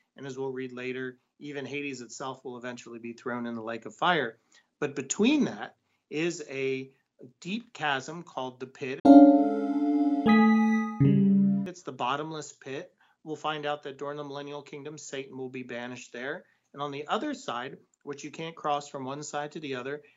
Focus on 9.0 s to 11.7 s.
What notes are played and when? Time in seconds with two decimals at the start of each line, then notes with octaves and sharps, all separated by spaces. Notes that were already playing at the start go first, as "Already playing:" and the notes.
9.05 G#3 C#4 D4 A4 F5
10.26 A3 G#5 D#6 B6
11.00 C#3 G3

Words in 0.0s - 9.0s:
And as we'll read later, even Hades itself will eventually be thrown in the lake of fire. But between that is a deep chasm called the pit.